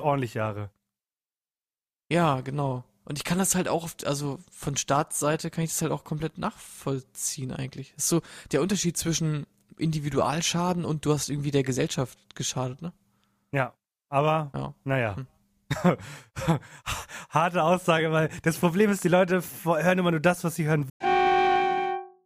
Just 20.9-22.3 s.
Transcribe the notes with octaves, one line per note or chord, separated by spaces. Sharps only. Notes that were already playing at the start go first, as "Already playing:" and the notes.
F#4 G5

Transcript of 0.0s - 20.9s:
ordentlich Jahre. Ja, genau. Und ich kann das halt auch, also von Staatsseite kann ich das halt auch komplett nachvollziehen eigentlich. ist so der Unterschied zwischen Individualschaden und du hast irgendwie der Gesellschaft geschadet, ne? Ja, aber Ja. naja. Hm. Harte Aussage, weil das Problem ist, die Leute hören immer nur das, was sie hören